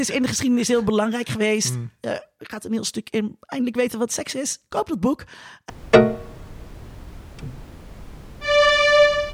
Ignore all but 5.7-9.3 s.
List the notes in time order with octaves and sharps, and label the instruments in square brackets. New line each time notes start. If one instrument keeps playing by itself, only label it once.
[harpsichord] A3 F#4 A#4 D#5 E5
[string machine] D5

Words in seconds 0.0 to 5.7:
is in de geschiedenis heel belangrijk geweest. Eh, gaat een heel stuk in eindelijk weten wat seks is. Koop dat boek.